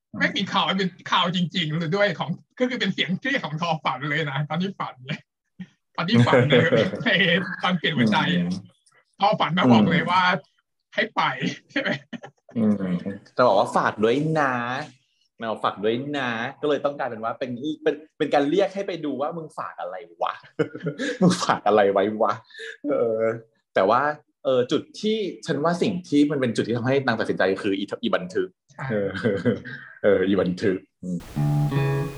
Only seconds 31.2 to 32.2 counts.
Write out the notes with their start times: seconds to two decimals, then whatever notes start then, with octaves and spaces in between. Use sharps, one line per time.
31.36 D2
31.72 C#3 E3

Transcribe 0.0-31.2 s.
ไม่มีข่าวเป็นข่าวจริงๆหรือด้วยของก็คือเป็นเสียงที่ของทอฝันเลยนะตอนที่ฝันเนี่ยตอนที่ฝันเลยในตอนเปลี่ยนหัวใจทอฝันมาบอกเลยว่าให้ไปใช่ไหมอืมจะบอกว่าฝากด้วยนะเราฝากด้วยนะก็เลยต้องการเป็นว่าเป็นเป็นเป็นการเรียกให้ไปดูว่ามึงฝากอะไรวะมึงฝากอะไรไว้วะเออแต่ว่าเออจุดที่ฉันว่าสิ่งที่มันเป็นจุดที่ทำให้นางตัดสินใจคืออีบันทึกเออเอออีบันทึก